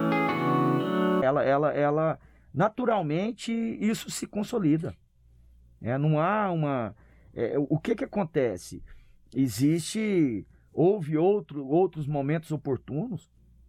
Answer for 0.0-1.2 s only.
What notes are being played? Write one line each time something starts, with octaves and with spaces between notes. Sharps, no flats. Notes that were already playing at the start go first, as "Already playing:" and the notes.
Already playing: E3 A3 C#4
G#4
C#3 E3 B3 D4 F#4
F#3 A3 D4